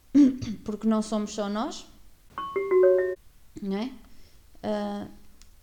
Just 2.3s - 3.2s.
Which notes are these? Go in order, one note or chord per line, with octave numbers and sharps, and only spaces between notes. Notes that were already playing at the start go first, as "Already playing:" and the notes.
C#6
G4
F#4
C#5
E5